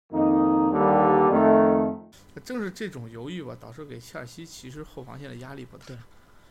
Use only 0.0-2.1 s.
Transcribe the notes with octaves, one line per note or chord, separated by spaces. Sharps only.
F2 D#3 A#3 D#4
D#2 D3 G3 A#3
F2 D#3 A3